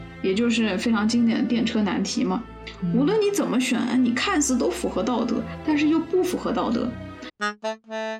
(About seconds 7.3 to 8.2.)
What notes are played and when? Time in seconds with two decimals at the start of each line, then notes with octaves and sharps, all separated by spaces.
7.41 G#3
7.64 A3
7.87 A3